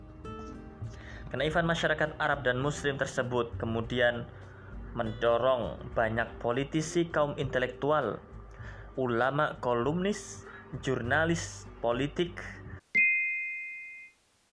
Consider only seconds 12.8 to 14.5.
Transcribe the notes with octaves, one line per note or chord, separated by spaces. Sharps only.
C7 D#7